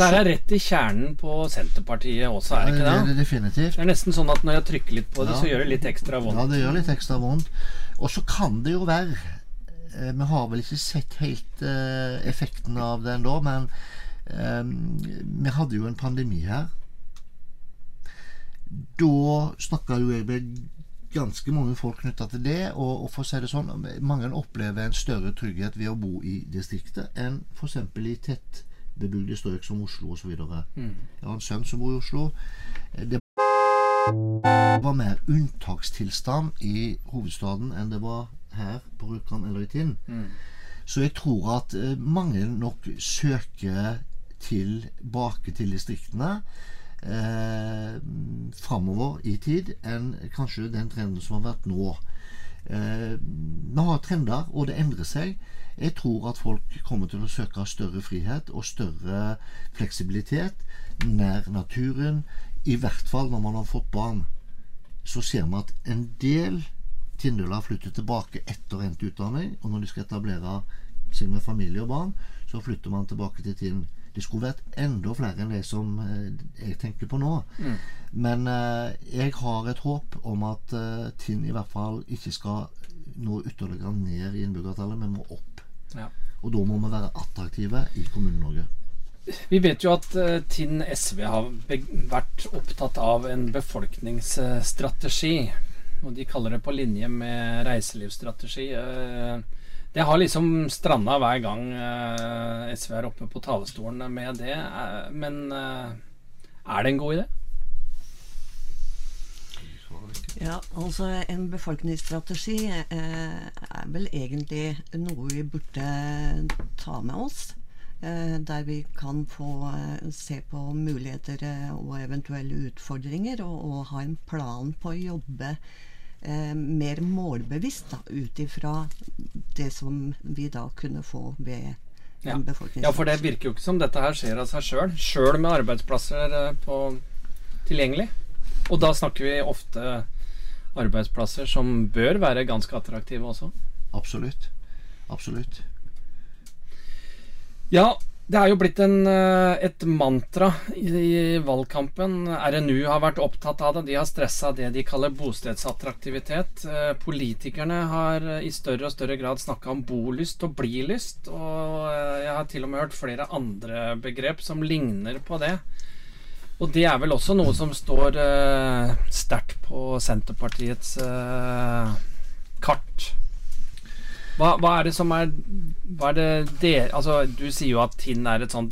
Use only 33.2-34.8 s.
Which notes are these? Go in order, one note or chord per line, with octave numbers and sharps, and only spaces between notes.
G#4 C5
A2
A2 C4 F#5 A5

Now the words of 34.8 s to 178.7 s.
var mer unntakstilstand i hovedstaden enn det var her på Rjukan eller i Tinn. Mm. Så jeg tror at eh, mange nok søker tilbake til distriktene eh, framover i tid enn kanskje den trenden som har vært nå. Eh, vi har trender, og det endrer seg. Jeg tror at folk kommer til å søke større frihet og større fleksibilitet nær naturen. I hvert fall når man har fått barn. Så ser vi at en del Tindøla flytter tilbake etter endt utdanning, og når de skal etablere seg med familie og barn, så flytter man tilbake til Tinn. Det skulle vært enda flere enn det som eh, jeg tenker på nå. Mm. Men eh, jeg har et håp om at eh, Tinn i hvert fall ikke skal nå ytterligere ned i innbyggertallet, men må opp. Ja. Og da må vi være attraktive i Kommune-Norge. Vi vet jo at uh, Tinn SV har vært opptatt av en befolkningsstrategi. Og de kaller det på linje med reiselivsstrategi. Eh, Det har liksom stranda hver gang eh, SV er oppe på talerstolen med det. Eh, Men er det en god idé? Ja, altså en befolkningsstrategi er vel egentlig noe vi burde ta med oss. Der vi kan få se på muligheter og eventuelle utfordringer, og, og ha en plan på å jobbe eh, mer målbevisst da, ut ifra det som vi da kunne få ved Ja. en befolkning. Ja, for det virker jo ikke som dette her skjer av seg sjøl. Sjøl med arbeidsplasser eh, på tilgjengelig. Og da snakker vi ofte arbeidsplasser som bør være ganske attraktive også. Absolutt. Absolutt. Ja, det er jo blitt en, eh, et mantra i, i valgkampen. RNU har vært opptatt av det. De har stressa det de kaller bostedsattraktivitet. Eh, Politikerne har i større og større grad snakka om bolyst og blilyst. Og eh, jeg har til og med hørt flere andre begrep som ligner på det. Og det er vel også noe som står sterkt på Senterpartiets kart. Hva, hva er det som er er det det Altså, du sier jo at Tinn er et sånt